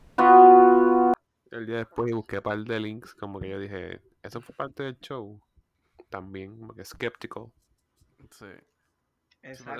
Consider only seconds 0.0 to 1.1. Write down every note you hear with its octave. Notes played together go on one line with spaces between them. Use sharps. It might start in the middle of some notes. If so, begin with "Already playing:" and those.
B3 F4 F#4